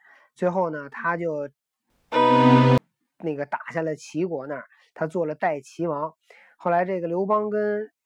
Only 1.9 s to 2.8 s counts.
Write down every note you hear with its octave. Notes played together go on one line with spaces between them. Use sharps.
C3 B3 D#4 B4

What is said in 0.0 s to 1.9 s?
最后呢，他就